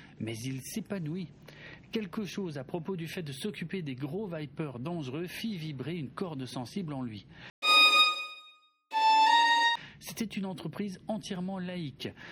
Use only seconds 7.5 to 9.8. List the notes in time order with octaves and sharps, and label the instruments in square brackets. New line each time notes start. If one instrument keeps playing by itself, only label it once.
[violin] D#6
A5
A#5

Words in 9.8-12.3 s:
C'était une entreprise entièrement laïque,